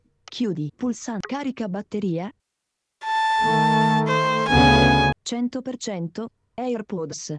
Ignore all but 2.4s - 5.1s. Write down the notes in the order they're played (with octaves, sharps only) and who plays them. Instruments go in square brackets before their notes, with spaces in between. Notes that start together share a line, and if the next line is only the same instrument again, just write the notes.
[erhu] A5
[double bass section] D#3 A3
[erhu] C5
[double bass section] D2 C#3 B3 [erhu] G#5